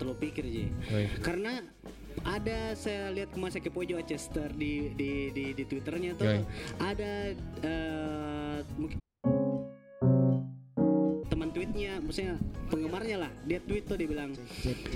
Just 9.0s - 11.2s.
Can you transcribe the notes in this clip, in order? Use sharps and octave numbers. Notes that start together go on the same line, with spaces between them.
C#3 G#3 C4 C#5
C3 F#3 C4
D#3 F#3 C#4 A#4